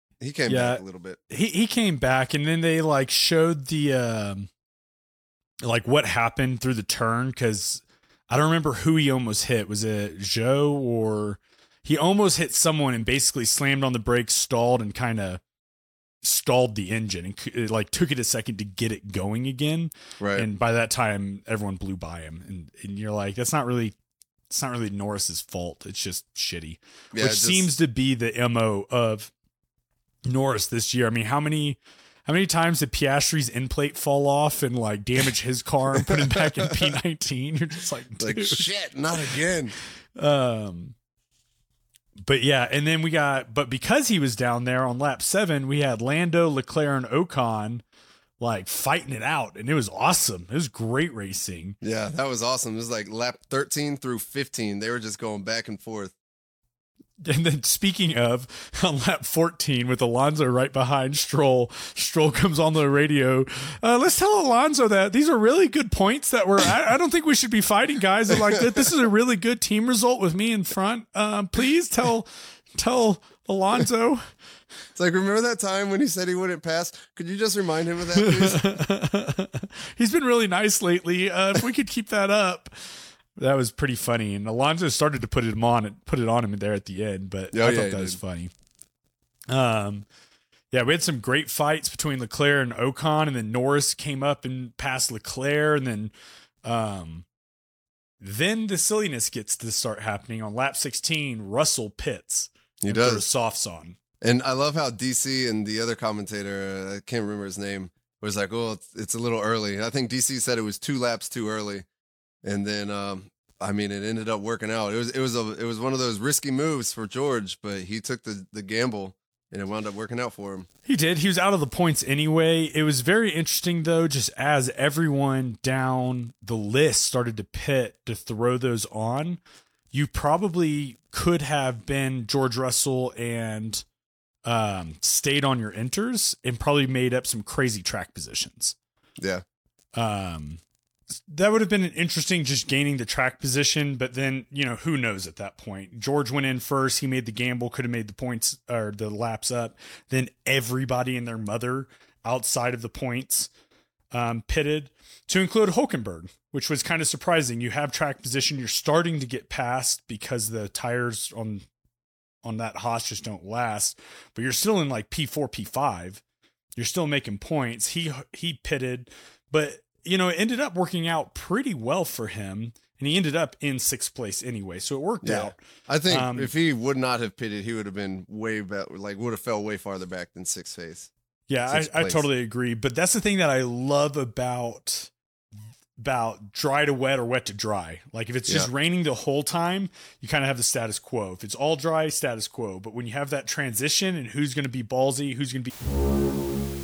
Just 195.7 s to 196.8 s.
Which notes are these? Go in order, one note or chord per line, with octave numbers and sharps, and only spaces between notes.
C#2